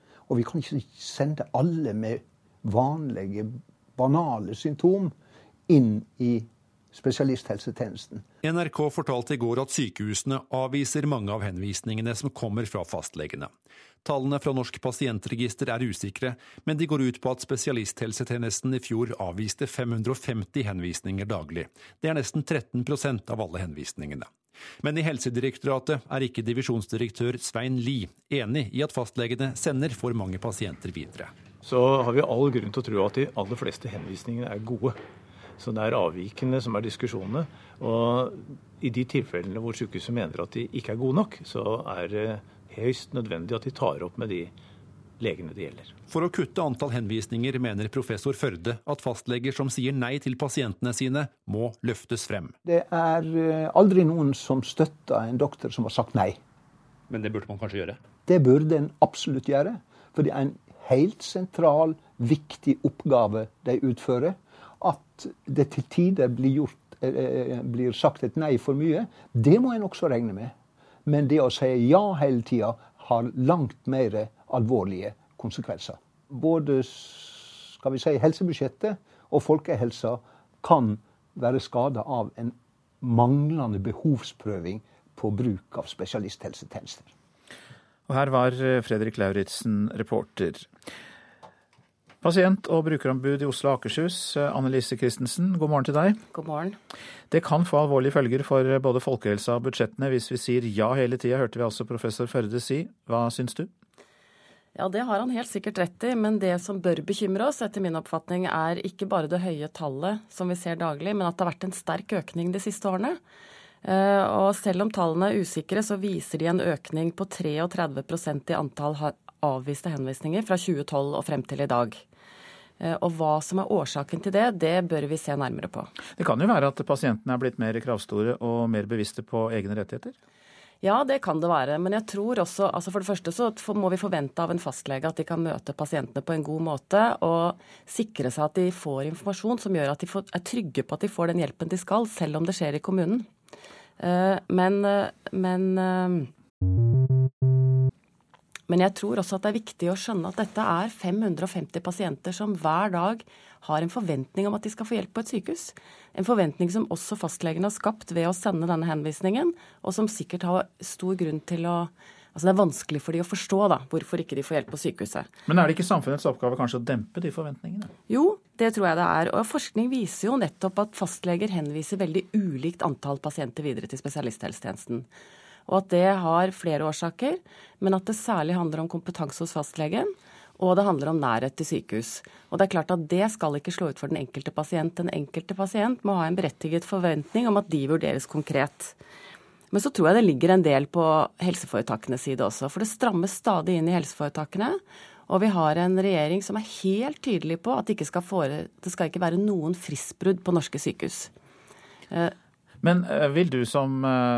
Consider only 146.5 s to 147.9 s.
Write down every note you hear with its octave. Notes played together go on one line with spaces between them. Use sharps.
F#2
A#2
C3
C3
C3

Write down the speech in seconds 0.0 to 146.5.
Og vi kan ikke sende alle med vanlige, banale symptom inn i spesialisthelsetjenesten. NRK fortalte i går at sykehusene avviser mange av henvisningene som kommer fra fastlegene. Tallene fra Norsk pasientregister er usikre, men de går ut på at spesialisthelsetjenesten i fjor avviste 550 henvisninger daglig. Det er nesten 13% av alle henvisningene. Men i Helsedirektoratet er ikke divisjonsdirektør Svein Lie enig i at fastlegene sender for mange pasienter videre. Så har vi all grunn til å tro at de aller fleste henvisningene er gode. Så det er avvikene som er diskusjonene. Og i de tilfellene hvor sykehuset mener at de ikke er gode nok, så er det høyst nødvendig at de tar opp med de legene det gjelder. For å kutte antall henvisninger mener professor Førde at fastleger som sier nei til pasientene sine, må løftes frem. Det er eh, aldri noen som støtter en doktor som har sagt nei. Men det burde man kanskje gjøre? Det burde en absolutt gjøre. For det er en helt sentral, viktig oppgave de utfører. At det til tider blir, gjort, eh, blir sagt et nei for mye, det må en også regne med. Men det å si ja hele tida har langt mer alvorlige konsekvenser. Både skal vi si, helsebudsjettet og folkehelsa kan være skada av en manglende behovsprøving på bruk av spesialisthelsetjenester. Og her var Fredrik Lauritzen, reporter. Pasient- og brukerombud i Oslo og Akershus, Annelise Christensen, god morgen til deg. God morgen. Det kan få alvorlige følger for både folkehelsa og budsjettene hvis vi sier ja hele tida, hørte vi altså professor Førde si. Hva syns du? Ja, det har han helt sikkert rett i, men det som bør bekymre oss, etter min oppfatning, er ikke bare det høye tallet som vi ser daglig, men at det har vært en sterk økning de siste årene. Og selv om tallene er usikre, så viser de en økning på 33% i antall avviste henvisninger fra 2012 og frem til i dag. Og hva som er årsaken til det, det bør vi se nærmere på. Det kan jo være at pasientene er blitt mer kravstore og mer bevisste på egne rettigheter? Ja, det kan det være. Men jeg tror også altså For det første så må vi forvente av en fastlege at de kan møte pasientene på en god måte og sikre seg at de får informasjon som gjør at de er trygge på at de får den hjelpen de skal, selv om det skjer i kommunen. Men, men,